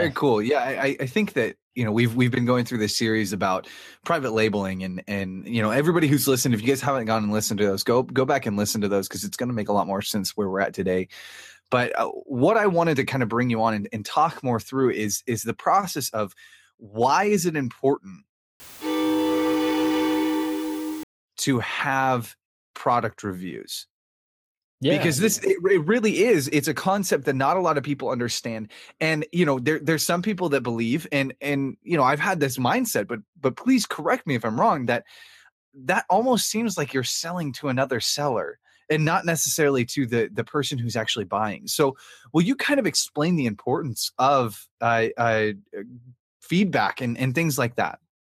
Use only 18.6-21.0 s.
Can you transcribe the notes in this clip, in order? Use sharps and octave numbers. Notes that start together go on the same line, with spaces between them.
D#4 G4 A4 B4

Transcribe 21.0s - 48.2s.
to have product reviews yeah. Because this it, it, really is it's a concept that not a lot of people understand and you know there there's some people that believe and and you know I've had this mindset but but please correct me if I'm wrong that that almost seems like you're selling to another seller and not necessarily to the the person who's actually buying. So will you kind of explain the importance of uh, uh, feedback and and things like that?